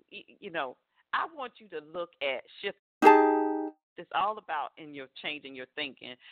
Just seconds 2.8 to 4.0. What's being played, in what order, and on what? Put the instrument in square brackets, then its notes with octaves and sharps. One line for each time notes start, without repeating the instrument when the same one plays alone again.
[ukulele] D#4 G4 G#4 A5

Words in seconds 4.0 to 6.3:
It's all about in your changing your thinking.